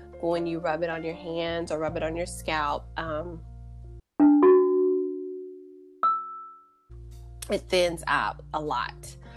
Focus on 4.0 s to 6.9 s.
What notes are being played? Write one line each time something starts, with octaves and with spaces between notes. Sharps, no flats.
D4
F#4
E6